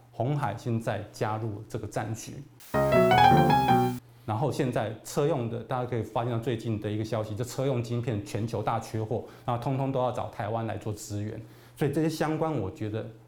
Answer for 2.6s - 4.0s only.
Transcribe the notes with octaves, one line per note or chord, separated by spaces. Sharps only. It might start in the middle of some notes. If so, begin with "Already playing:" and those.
C#2 D#5
B2 F#3 E5
E1 F#5
G#5
G5
D#2 D3 F3
G5
C2 G#5
B2 F#3 G5